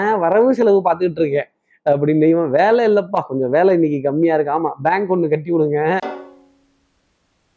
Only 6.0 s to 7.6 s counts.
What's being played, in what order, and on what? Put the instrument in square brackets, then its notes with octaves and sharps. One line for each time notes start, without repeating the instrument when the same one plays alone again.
[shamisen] C#4 F#4 C5